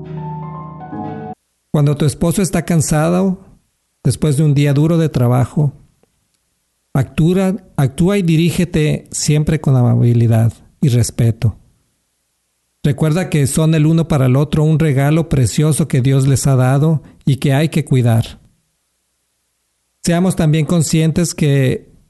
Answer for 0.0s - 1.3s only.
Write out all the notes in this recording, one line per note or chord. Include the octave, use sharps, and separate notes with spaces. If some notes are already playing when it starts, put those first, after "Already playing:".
Already playing: D#2 D#3 F#3
A5
C6
C6
F#5
G#2 D#3 A3 G#5
F#5